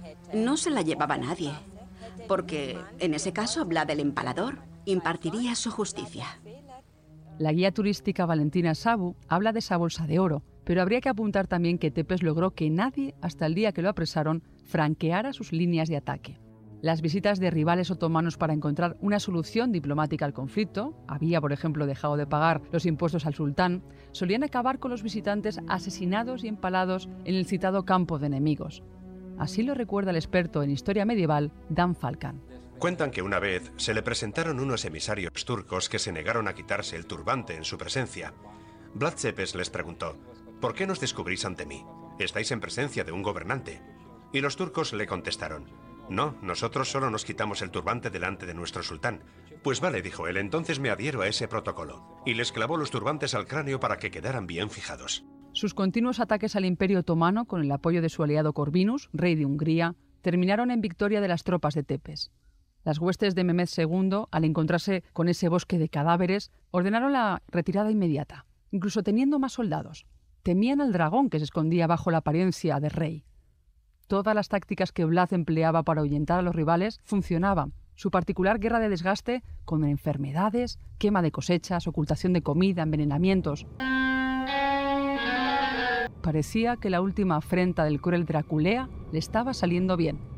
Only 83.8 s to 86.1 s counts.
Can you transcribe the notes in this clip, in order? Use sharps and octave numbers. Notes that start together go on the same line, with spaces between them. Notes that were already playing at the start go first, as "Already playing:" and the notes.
Already playing: C4
C#4
A#3
B3
C4
C#4
C4
A#3
B3
A#3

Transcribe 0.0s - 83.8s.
no se la llevaba nadie, porque en ese caso Vlad el Empalador impartiría su justicia. La guía turística Valentina Sabu habla de esa bolsa de oro, pero habría que apuntar también que Tepes logró que nadie, hasta el día que lo apresaron, franqueara sus líneas de ataque. Las visitas de rivales otomanos para encontrar una solución diplomática al conflicto, había por ejemplo dejado de pagar los impuestos al sultán, solían acabar con los visitantes asesinados y empalados en el citado campo de enemigos. Así lo recuerda el experto en historia medieval Dan Falcán. Cuentan que una vez se le presentaron unos emisarios turcos que se negaron a quitarse el turbante en su presencia. Vlad Cepes les preguntó, ¿por qué nos descubrís ante mí? Estáis en presencia de un gobernante. Y los turcos le contestaron, no, nosotros solo nos quitamos el turbante delante de nuestro sultán. Pues vale, dijo él, entonces me adhiero a ese protocolo. Y les clavó los turbantes al cráneo para que quedaran bien fijados. Sus continuos ataques al Imperio Otomano, con el apoyo de su aliado Corvinus, rey de Hungría, terminaron en victoria de las tropas de Tepes. Las huestes de Mehmed II, al encontrarse con ese bosque de cadáveres, ordenaron la retirada inmediata, incluso teniendo más soldados. Temían al dragón que se escondía bajo la apariencia de rey. Todas las tácticas que Vlad empleaba para ahuyentar a los rivales funcionaban. Su particular guerra de desgaste, con enfermedades, quema de cosechas, ocultación de comida, envenenamientos.